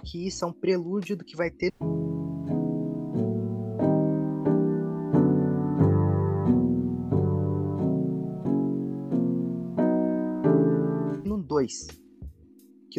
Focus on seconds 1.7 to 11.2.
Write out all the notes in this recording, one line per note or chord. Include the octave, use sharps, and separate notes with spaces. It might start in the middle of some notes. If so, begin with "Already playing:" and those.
F#2 C#3 E3 G#3
C#3 E3 G#3 B3 D#4
A2 F#3 A#3
D#3 G3 C4 D#4
E3 G3 A#3 D4 G4
F#2 D3 F#3 B3 D4
G2 D3 F3
E2 B2 F#3 A#3
G2 D3 F#3
C3 D#3 F#3 A3
C#3 F#3 A#3 C#4 E4
C3 F3 A#3
F#3 B3 D#4
C#3 E3 A3 D4 G4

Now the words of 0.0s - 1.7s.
que isso é um prelúdio do que vai ter